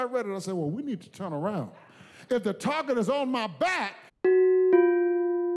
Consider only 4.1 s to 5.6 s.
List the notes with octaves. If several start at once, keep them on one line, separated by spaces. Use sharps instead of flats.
F#4
F4